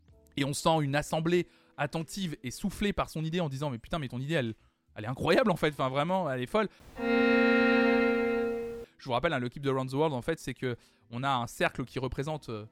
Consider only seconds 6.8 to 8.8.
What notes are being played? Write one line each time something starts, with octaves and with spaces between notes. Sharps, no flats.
A#3 C4